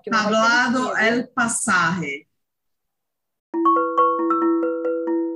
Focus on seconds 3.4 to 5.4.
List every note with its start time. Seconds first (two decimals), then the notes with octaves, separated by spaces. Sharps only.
3.54 E4
3.65 C#6
3.76 B4
3.98 B4 C#6
4.19 E4
4.30 E6
4.42 E4
4.63 B4
4.85 B4
5.07 E4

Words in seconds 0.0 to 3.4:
Porque tablado El Passarre.